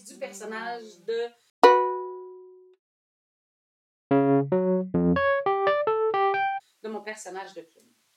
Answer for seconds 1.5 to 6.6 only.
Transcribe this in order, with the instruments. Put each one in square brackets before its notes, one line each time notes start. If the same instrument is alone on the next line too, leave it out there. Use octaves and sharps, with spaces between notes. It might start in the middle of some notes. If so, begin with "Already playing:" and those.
[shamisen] F#4 B4
[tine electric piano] C#3
F#3
F2
C#5
G4
D5
A4
G4
G5